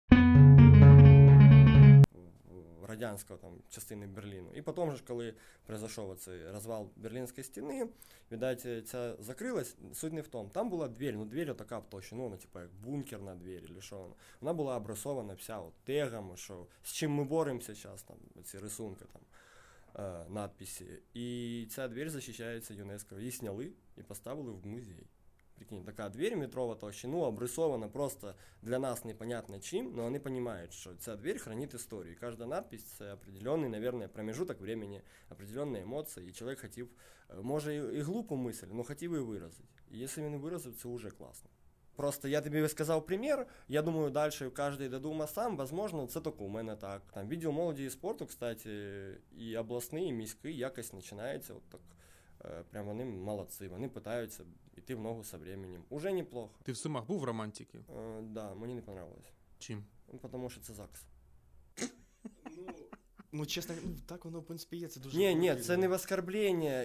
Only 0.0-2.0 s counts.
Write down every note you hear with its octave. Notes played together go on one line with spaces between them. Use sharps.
F2 B3
C#3
F2 A#3
G#3
C#3
A3
A#3
D2 A3
C#3
G#3
D2 A3
A3
C#3
G#3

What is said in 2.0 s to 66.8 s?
радянського там частини Берліну. І потім ж, коли произошов цей розвал Берлінської стіни, видать, ця закрилась, суть не в тому. Там була двері, ну двері така в толщину, вона типу як бункерна двері, чи що вона. Вона була обрисована вся от тегами, що з чим ми боремося зараз, там, ці рисунки там. е, Надписи. І ця двері захищається ЮНЕСКО. Її сняли і поставили в музей. Прикинь, така дверь метрова толщину обрисована просто для нас непонятно чим, но вони розуміють, що ця дверь хранить історію. І кожна надпись це определенний, наверное, промежуток времени, определенні емоції, і чоловік хотів, е, може і, і глупу мисль, але хотів її виразити. І якщо він і виразив, це вже класно. Просто я тобі сказав примір, я думаю, далі кожен додумає сам, возможно, це тако у мене так. Там відділ молоді і спорту, кстати, і обласний, і міський якось починається от так. Е, Прям вони молодці, вони питаються йти в ногу со временем. Уже неплохо. Ти в Сумах був в романтики? Е, да, мені не понравилось. Чим? Ну, тому що це ЗАГС. Ну, чесно, ну, так воно, в принципі, є, це дуже. Ні, ні, це не в оскорблення.